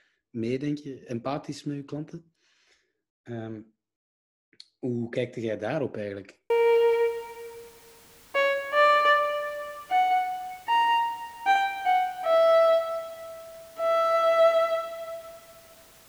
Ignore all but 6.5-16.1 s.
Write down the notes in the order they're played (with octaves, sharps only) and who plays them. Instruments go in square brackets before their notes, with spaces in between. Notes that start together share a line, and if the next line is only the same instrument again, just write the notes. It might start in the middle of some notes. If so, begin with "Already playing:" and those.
Already playing: [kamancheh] A#4
C#5
D5
F#5
A#5
G5
F#5
E5
E5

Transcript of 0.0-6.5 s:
meedenken, empathisch met je klanten. Um, hoe kijkt jij daarop eigenlijk?